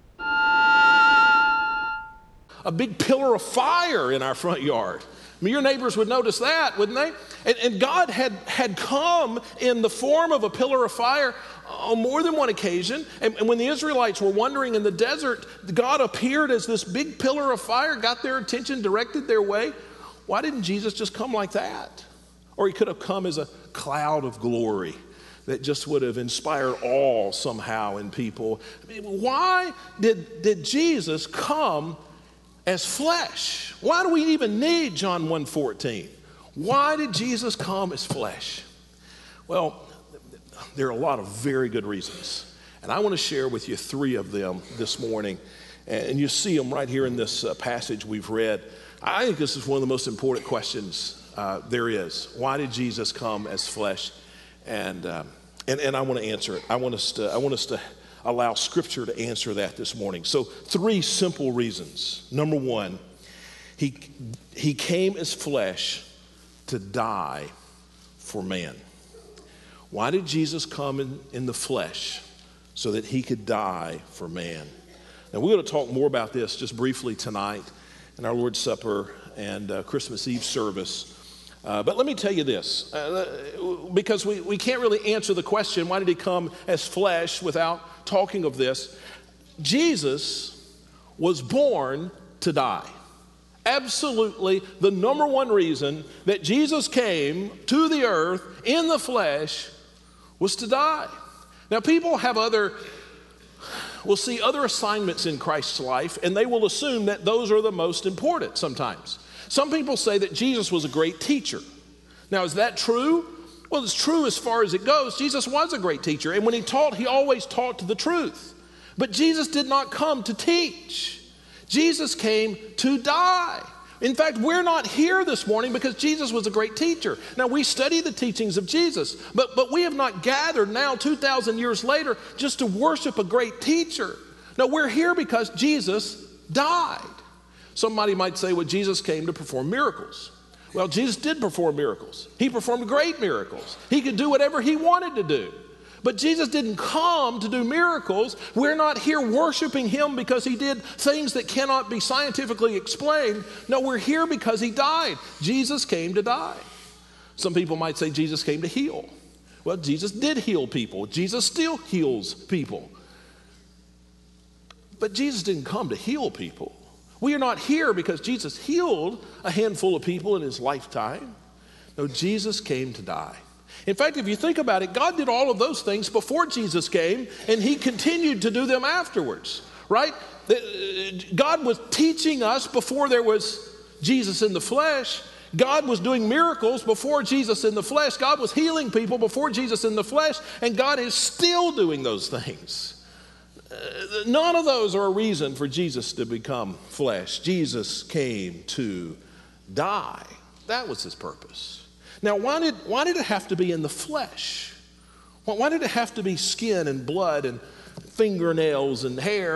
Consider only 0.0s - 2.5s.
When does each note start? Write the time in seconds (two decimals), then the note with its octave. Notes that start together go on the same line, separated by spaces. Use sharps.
0.24 A5 F6